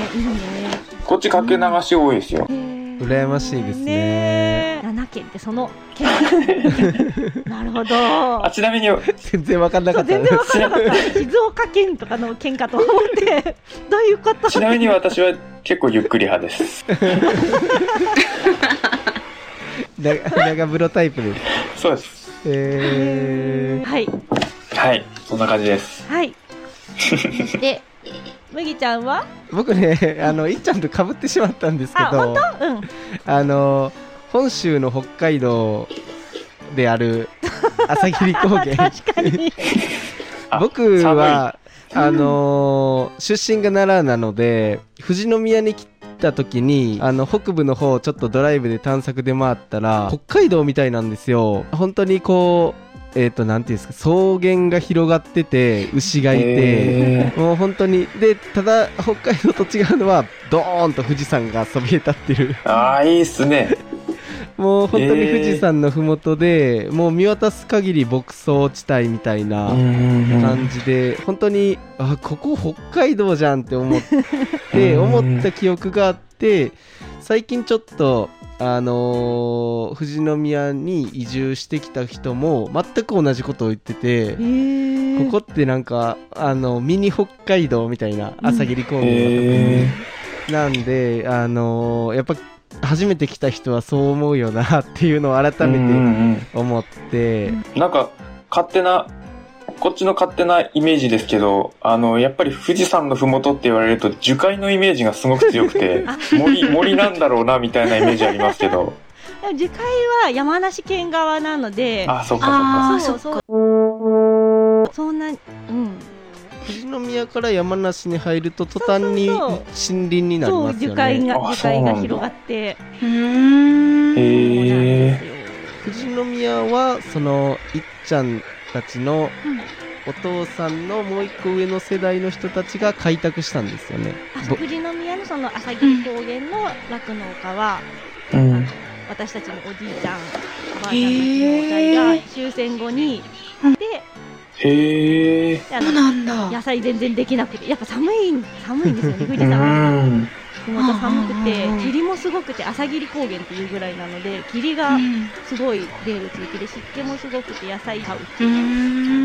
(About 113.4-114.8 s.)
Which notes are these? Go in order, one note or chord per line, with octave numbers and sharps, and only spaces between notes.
A3
A3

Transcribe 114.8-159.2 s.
そうそんなうん富士宮から山梨に入ると途端にそうそう森林になりそう樹ますよね。海があ樹海そうなんだが広がってうーん。そっか。へえ。富士宮はそのいっちゃんたちのお父さんのもう一個上の世代の人たちが開拓したんですよね。富士宮のその朝霧高原の酪農家は、うん。私たちのおじいちゃんおばあちゃんたちの代が終戦後に、うんでへえ。であのそうなんだ。野菜全然できなくてやっぱ寒い寒いんですよね富う士山ん。ふもと寒くてうん霧もすごくて朝霧高原っていうぐらいなので霧がうんすごい出る地域で湿気もすごくて野菜買ううーん。